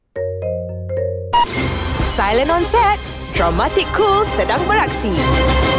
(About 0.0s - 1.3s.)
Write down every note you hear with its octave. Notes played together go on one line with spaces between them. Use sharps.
F#2 A#4 C#5
F3 C5 D#5
F#2
C5
F#2 A#4 C#5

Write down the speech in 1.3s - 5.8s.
Silent on set. Dramatic Cool sedang beraksi.